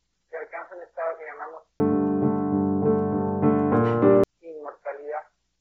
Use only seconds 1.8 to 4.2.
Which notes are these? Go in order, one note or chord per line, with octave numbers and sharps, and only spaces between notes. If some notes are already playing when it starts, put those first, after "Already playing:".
Already playing: G2 D3 A3
G2
D3 A3
G2
D3 A3
G2
D3 A3
A#2
G3 D4